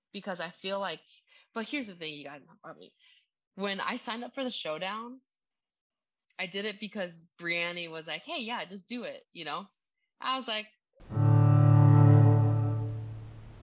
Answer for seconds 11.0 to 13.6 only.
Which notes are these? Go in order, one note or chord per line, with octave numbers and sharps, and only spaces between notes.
A2 D3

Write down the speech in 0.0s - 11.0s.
because I feel like. But here's the thing, you gotta know about me. When I signed up for the showdown, I did it because Brianni was like, hey, yeah, just do it, you know? I was like,